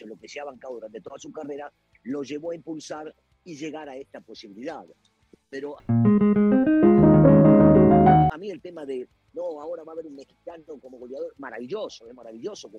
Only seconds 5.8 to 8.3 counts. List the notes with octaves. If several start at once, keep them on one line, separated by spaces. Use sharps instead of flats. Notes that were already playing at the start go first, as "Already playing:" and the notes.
A#2
G#3
G#3
G#3
C4
D#4
G#3 F4
D#2 D#4
D#3
G#3 C#4
G#3 D#4
D#2 D#4
G#3 F#4
D#2 F5
D#3 F#5